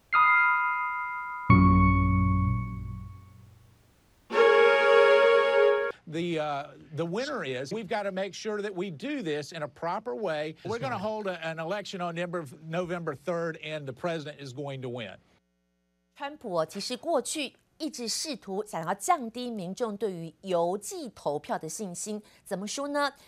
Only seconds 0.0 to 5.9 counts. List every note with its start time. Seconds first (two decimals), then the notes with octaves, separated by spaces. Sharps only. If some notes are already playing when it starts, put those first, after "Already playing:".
0.13 B5 D#6 F6 C7
1.50 A1 F#2 A#2 F#3 C#6 C#7
4.33 G#4 A#4 C#5